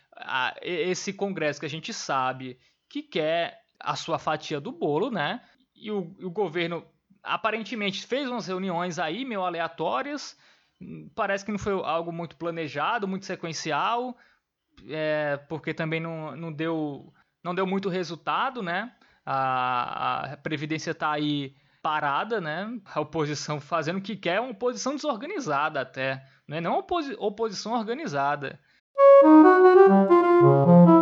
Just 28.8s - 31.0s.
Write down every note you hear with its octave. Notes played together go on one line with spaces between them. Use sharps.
C#5
D#4
F#4
F#4
G4
G3
F4
F4
C#3
F3
E4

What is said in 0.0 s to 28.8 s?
a esse congresso que a gente sabe que quer a sua fatia do bolo, né? E o, o governo aparentemente fez umas reuniões aí meio aleatórias. Parece que não foi algo muito planejado, muito sequencial, é, porque também não, não, deu, não deu muito resultado, né? A, a Previdência está aí parada, né? A oposição fazendo o que quer, uma oposição desorganizada até. Não é oposi oposição organizada.